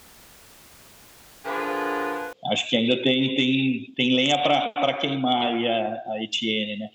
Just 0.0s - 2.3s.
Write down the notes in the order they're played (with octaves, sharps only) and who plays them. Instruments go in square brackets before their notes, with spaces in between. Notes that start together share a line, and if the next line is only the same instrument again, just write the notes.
[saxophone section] D3 F3 G#4 A#4 B4